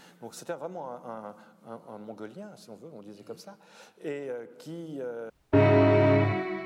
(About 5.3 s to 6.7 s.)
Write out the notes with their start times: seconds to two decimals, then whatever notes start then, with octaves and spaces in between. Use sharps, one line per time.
5.53 G#2 C#3 G3 D#4 E4 F#4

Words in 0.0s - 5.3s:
Donc c'était vraiment un, mongolien, si on veut, on disait comme ça, et euh, qui